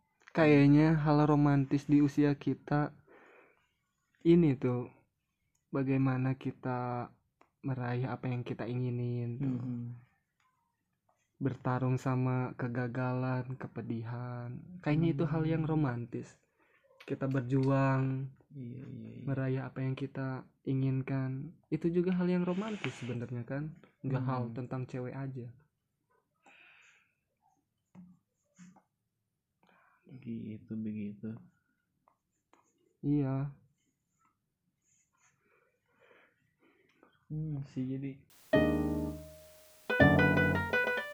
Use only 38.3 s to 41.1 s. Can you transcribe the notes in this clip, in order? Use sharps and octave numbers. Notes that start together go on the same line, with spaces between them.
D#2 D#3 G#3 D4 D#5
B4
F#1 F#2 D3 D5
B4
B4
A#4
B4
B4
D5